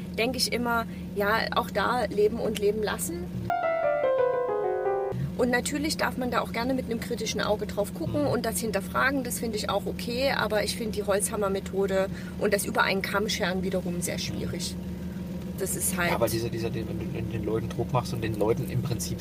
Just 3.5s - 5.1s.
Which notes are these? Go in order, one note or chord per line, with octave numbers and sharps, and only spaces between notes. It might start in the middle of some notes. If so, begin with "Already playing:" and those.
Already playing: F5 F#5
E5
D5
C5
B4
B4
G#4
F#4
G4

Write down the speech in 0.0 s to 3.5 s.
denke ich immer, ja, auch da leben und leben lassen.